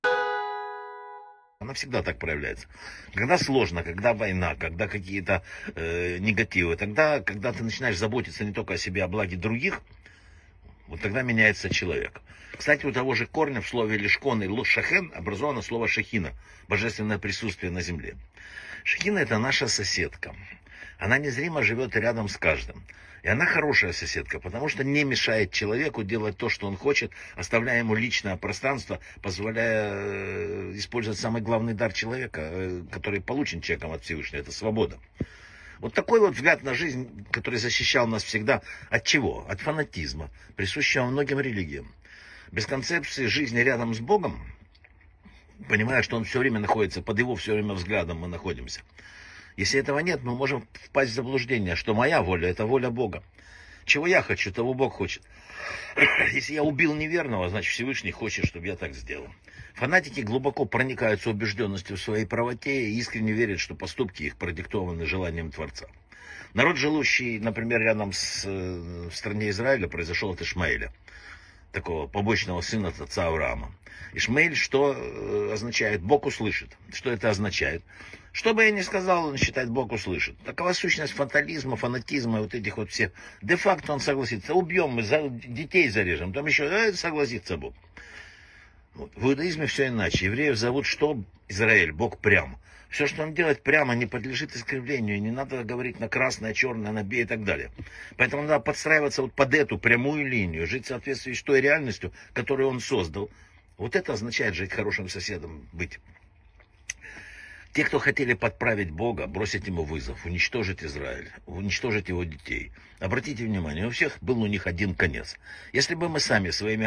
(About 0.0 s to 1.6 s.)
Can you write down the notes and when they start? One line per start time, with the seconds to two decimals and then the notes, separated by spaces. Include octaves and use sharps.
0.04 G#4 B4 F#5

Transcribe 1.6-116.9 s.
Она всегда так проявляется. Когда сложно, когда война, когда какие-то э, негативы, тогда, когда ты начинаешь заботиться не только о себе, а о благе других, вот тогда меняется человек. Кстати, у того же корня в слове лишкон и шахен образовано слово шахина, божественное присутствие на земле. Шахина это наша соседка. Она незримо живет рядом с каждым. И она хорошая соседка, потому что не мешает человеку делать то, что он хочет, оставляя ему личное пространство, позволяя э, использовать самый главный дар человека, э, который получен человеком от Всевышнего, это свобода. Вот такой вот взгляд на жизнь, который защищал нас всегда от чего? От фанатизма, присущего многим религиям. Без концепции жизни рядом с Богом, понимая, что он все время находится, под его все время взглядом мы находимся, если этого нет, мы можем впасть в заблуждение, что моя воля– это воля Бога. Чего я хочу, того Бог хочет. Если я убил неверного, значит Всевышний хочет, чтобы я так сделал. Фанатики глубоко проникаются убежденностью в своей правоте и искренне верят, что поступки их продиктованы желанием Творца. Народ, живущий, например, рядом с э, в стране Израиля, произошел от Ишмаэля такого побочного сына отца Авраама. Ишмаэль что э, означает? Бог услышит. Что это означает? Что бы я ни сказал, он считает, Бог услышит. Такова сущность фатализма, фанатизма, вот этих вот всех. Де-факто он согласится. Убьем мы, детей зарежем. Там еще э, согласится Бог. В иудаизме все иначе. Евреев зовут что? Израиль, Бог прям. Все, что он делает прямо, не подлежит искривлению. Не надо говорить на красное, черное, на белое и так далее. Поэтому надо подстраиваться вот под эту прямую линию, жить в соответствии с той реальностью, которую он создал. Вот это означает жить хорошим соседом, быть. Те, кто хотели подправить Бога, бросить ему вызов, уничтожить Израиль, уничтожить его детей. Обратите внимание, у всех был у них один конец. Если бы мы сами своими